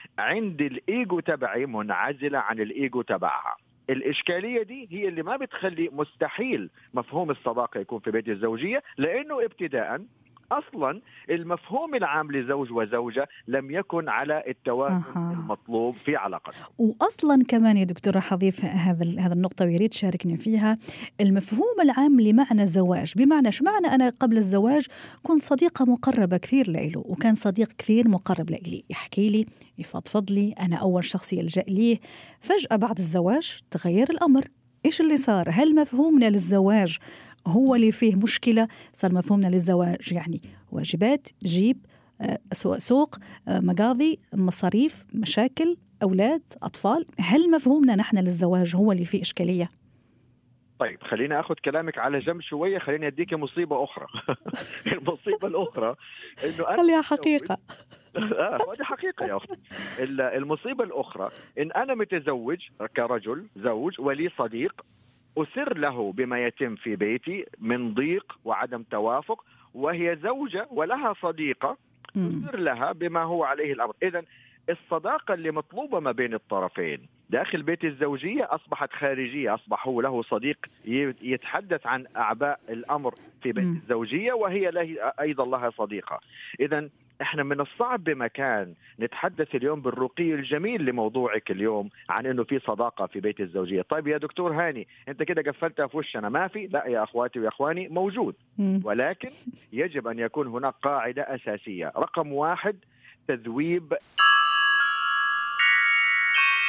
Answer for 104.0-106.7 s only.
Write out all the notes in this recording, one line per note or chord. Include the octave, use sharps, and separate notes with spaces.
C#6 D6 E6 G#6 F7 F#7
F6
F6 F#6 A#6 B6 C#7 F7
C#6 G6 D#7 E7 G7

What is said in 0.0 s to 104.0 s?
عندي الإيجو تبعي منعزلة عن الإيجو تبعها. الإشكالية دي هي اللي ما بتخلي مستحيل مفهوم الصداقة يكون في بيت الزوجية لأنه ابتداء أصلا المفهوم العام لزوج وزوجة لم يكن على التوازن أه. المطلوب في علاقتهم. واصلا كمان يا دكتور راح اضيف هذا هذا النقطة ويريد تشاركني فيها. المفهوم العام لمعنى الزواج بمعنى شو معنى أنا قبل الزواج كنت صديقة مقربة كثير لإله وكان صديق كثير مقرب لإلي. يحكي لي يفضفض لي أنا أول شخص يلجأ ليه. فجأة بعد الزواج تغير الأمر. إيش اللي صار؟ هل مفهومنا للزواج هو اللي فيه مشكلة صار مفهومنا للزواج. يعني واجبات جيب آه، سوق آه، مقاضي مصاريف مشاكل أولاد أطفال. هل مفهومنا نحن للزواج هو اللي فيه إشكالية؟ طيب خليني آخذ كلامك على جنب شوية خليني أديك مصيبة أخرى. المصيبة الأخرى إنه أنا خليها حقيقة. آه هذه حقيقة يا أختي. المصيبة الأخرى إن أنا متزوج كرجل زوج ولي صديق أسر له بما يتم في بيتي من ضيق وعدم توافق وهي زوجة ولها صديقة أسر لها بما هو عليه الأمر. إذا الصداقة اللي مطلوبة ما بين الطرفين. داخل بيت الزوجية أصبحت خارجية أصبح هو له صديق يتحدث عن أعباء الأمر في بيت الزوجية وهي له أيضا لها صديقة. إذا إحنا من الصعب بمكان نتحدث اليوم بالرقي الجميل لموضوعك اليوم عن إنه في صداقة في بيت الزوجية، طيب يا دكتور هاني أنت كده قفلتها في وشنا ما في؟ لا يا أخواتي واخواني موجود. ولكن يجب أن يكون هناك قاعدة أساسية، رقم واحد تذويب